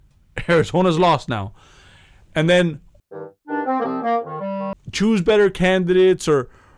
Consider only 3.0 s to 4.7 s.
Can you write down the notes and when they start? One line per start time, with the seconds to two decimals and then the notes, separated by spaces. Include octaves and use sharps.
3.12 G2 D#3
3.48 G2 D#3 D4
3.66 C4
3.80 A#3
3.84 C2 C3 F3 C4
4.03 A#3
4.21 F2 D#3
4.40 G3
4.58 D#3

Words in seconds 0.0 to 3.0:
Arizona's lost now. And then